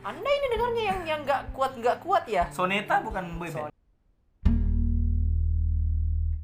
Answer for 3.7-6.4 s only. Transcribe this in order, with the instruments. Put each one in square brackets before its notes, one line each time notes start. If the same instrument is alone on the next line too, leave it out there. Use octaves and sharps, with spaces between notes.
[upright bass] D#1 A#3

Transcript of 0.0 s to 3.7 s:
anda ini dengarnya yang yang nggak kuat nggak kuat ya? Soneta bukan boyband.